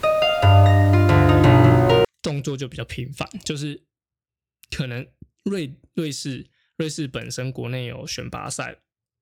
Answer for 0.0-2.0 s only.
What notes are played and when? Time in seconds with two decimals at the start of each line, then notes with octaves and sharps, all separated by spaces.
0.03 D#5
0.22 F5
0.42 G2
0.66 A#6
0.93 F4
1.09 D2
1.29 D#4
1.44 B1
1.64 F#3
1.89 A#4